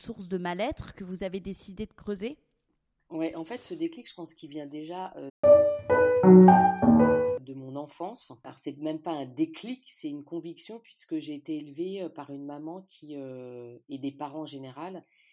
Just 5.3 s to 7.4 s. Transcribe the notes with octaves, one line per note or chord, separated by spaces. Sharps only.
D5
B4
F#3
G5
D#2
B4